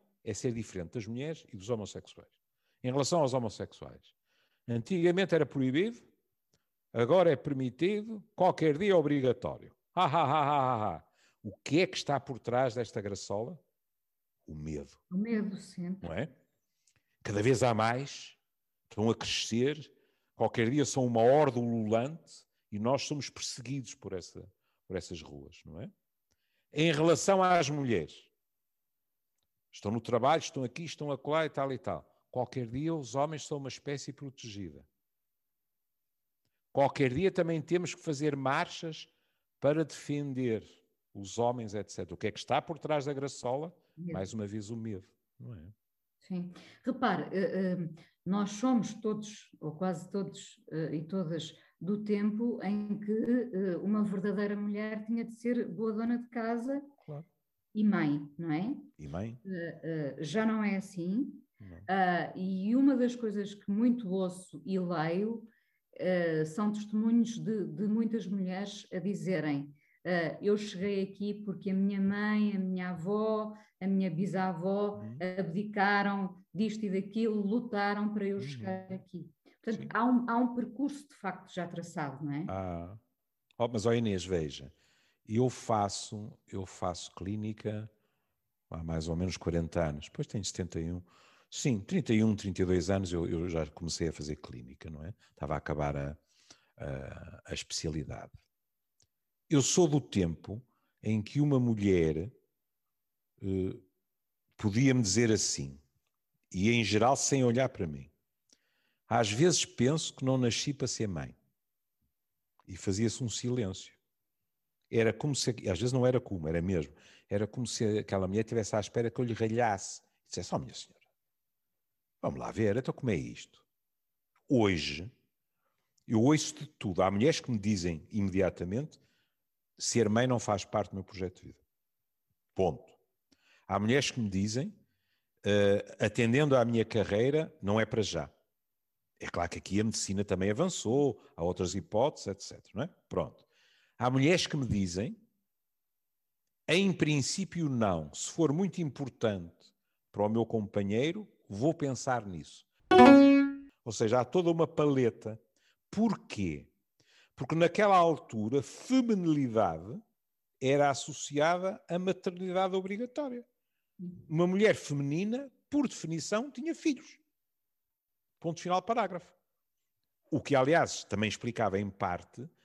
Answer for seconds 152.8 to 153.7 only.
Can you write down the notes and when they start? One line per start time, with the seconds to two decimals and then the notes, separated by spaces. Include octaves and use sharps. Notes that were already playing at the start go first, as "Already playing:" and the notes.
152.91 F#4
152.98 B3
153.06 C#4